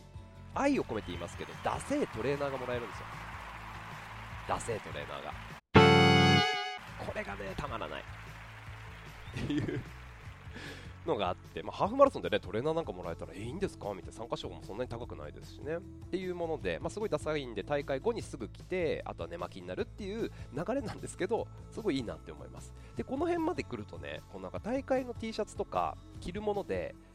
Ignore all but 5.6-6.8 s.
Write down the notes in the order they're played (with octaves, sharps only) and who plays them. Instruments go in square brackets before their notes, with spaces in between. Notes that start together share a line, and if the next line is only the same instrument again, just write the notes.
[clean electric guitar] G2 C#3 F3 [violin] G#4 F#5 [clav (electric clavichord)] A4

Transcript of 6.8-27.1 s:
これがねたまらない。っていう。のがあって、まあ、ハーフマラソンでねトレーナーなんかもらえたらいいんですか？みたいな。参加賞もそんなに高くないですしね。っていうもので、まあ、すごいダサいんで大会後にすぐ来てあとは寝巻きになるっていう流れなんですけどすごいいいなって思います。でこの辺まで来るとねこのなんか大会の T シャツとか着るもので